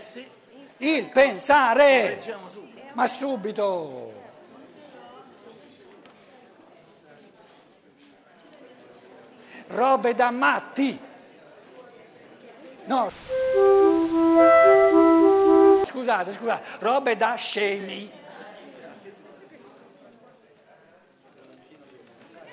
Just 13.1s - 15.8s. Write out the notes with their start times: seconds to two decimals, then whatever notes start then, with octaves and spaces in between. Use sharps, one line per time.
13.25 C5
13.52 G4
13.79 E4
14.07 E4
14.34 C5 E5
14.62 G4
14.90 E4
15.18 G4
15.44 E4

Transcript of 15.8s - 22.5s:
scusate, scusate, robe da scemi.